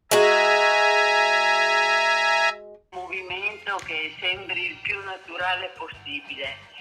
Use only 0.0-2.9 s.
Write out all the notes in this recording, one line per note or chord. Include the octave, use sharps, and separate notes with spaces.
G#3 F#4 E5 G#5 A#5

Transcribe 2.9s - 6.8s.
movimento che sembri il più naturale possibile